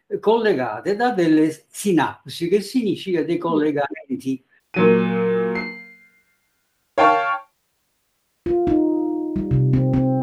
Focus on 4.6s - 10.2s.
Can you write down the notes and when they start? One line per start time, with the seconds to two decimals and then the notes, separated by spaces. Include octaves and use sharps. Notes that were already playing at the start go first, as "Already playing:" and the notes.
4.74 A#2 F#3 D#7
5.55 C7
6.98 C#5 F5 G5 A5 C#6 F6
8.46 F4
8.67 D#4
9.36 G3
9.51 C3
9.73 C4
9.94 C4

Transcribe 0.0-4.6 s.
collegate da delle sinapsi, che significa dei collegamenti